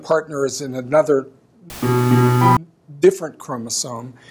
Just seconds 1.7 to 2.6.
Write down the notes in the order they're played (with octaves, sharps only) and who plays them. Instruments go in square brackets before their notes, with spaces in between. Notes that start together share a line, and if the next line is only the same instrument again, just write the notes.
[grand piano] B2
B2
F3 G5 B5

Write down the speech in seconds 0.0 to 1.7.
partner is in another